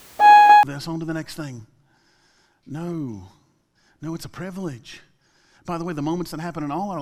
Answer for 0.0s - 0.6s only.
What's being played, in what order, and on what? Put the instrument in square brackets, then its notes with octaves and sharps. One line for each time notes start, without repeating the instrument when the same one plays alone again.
[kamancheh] G#5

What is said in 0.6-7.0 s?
this, on to the next thing. No, no, it's a privilege. By the way, the moments that happen in all our